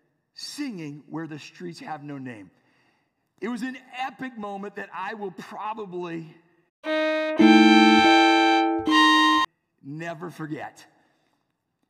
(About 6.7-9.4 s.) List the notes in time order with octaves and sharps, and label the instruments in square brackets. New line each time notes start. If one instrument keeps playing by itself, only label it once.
[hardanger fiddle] D#4
[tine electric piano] A3 D#4 E4 [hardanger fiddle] A4 G5
[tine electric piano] E4 D#5
[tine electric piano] D#4 [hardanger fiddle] A#5 C6